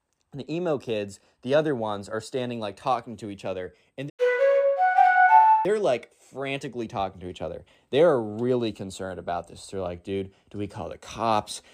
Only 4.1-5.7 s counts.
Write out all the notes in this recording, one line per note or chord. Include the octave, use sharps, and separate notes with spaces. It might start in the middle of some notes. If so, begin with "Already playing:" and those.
B4
C#5
F#5
G5
F#5
A5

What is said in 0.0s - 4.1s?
And the emo kids, the other ones, are standing like talking to each other and